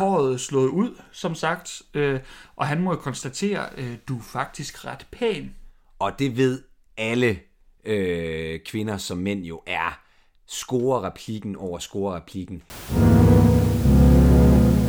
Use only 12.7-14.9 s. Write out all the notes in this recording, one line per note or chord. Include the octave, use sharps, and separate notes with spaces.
F1 D2 G#2 E3 A#3 B3
C#2 B2 F3 G#3 B3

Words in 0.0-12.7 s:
håret slået ud, som sagt. Øh, og han må jo konstatere, øh, du er faktisk ret pæn. Og det ved alle øh, kvinder som mænd jo er. Score replikken over score replikken.